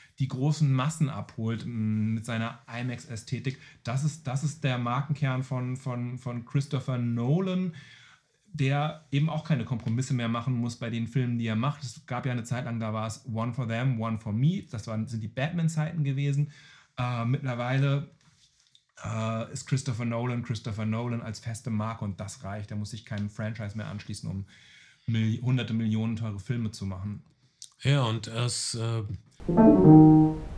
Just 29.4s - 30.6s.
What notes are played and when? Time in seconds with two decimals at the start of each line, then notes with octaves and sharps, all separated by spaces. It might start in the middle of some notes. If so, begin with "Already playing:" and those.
29.48 F3
29.57 A3
29.66 D4
29.75 F#3
29.84 D#3